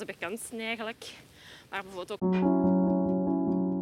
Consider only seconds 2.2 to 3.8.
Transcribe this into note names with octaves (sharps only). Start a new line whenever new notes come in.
F#3
C#4 E4
F#3
C#4 E4
F#3
C#4 E4
F#3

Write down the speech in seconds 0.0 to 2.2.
de bekendste eigenlijk. Maar bijvoorbeeld